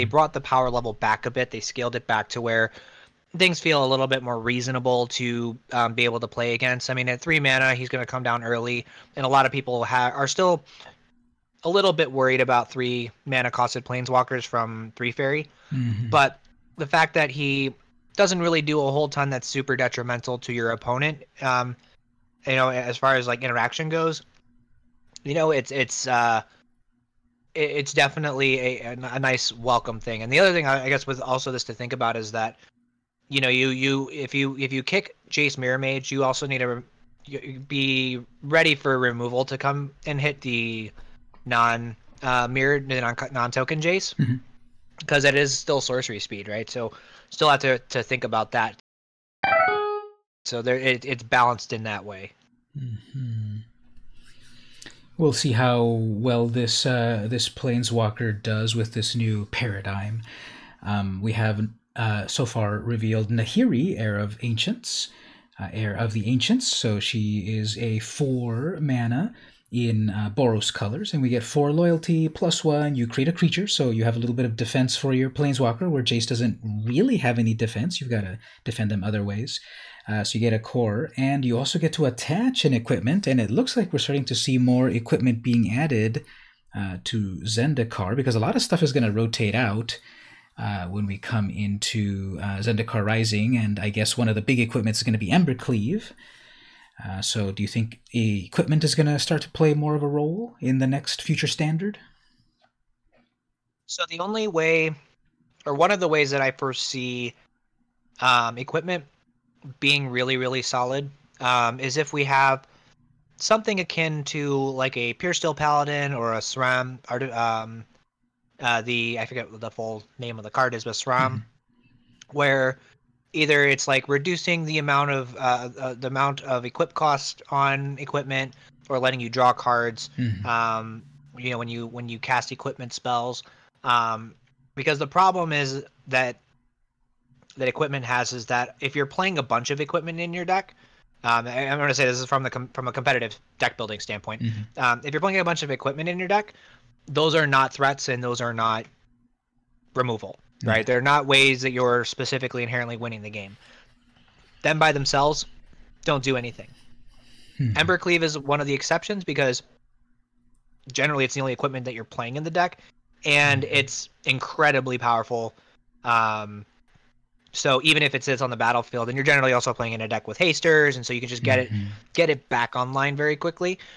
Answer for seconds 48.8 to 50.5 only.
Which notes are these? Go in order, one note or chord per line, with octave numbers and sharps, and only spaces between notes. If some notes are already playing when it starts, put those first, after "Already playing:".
G5
E5
F#5
G#4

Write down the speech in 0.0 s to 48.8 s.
they brought the power level back a bit, they scaled it back to where things feel a little bit more reasonable to um, be able to play against. I mean, at three mana, he's going to come down early, and a lot of people ha- are still a little bit worried about three mana costed planeswalkers from three fairy, mm-hmm. but the fact that he doesn't really do a whole ton that's super detrimental to your opponent. Um, you know, as far as like interaction goes, you know, it's it's uh, it's definitely a, a nice welcome thing. And the other thing I guess with also this to think about is that you know you you if you if you kick Jace Mirror Mage, you also need to be ready for removal to come and hit the non uh, mirrored non non token Jace. Mm-hmm because it is still sorcery speed, right? So still have to, to think about that.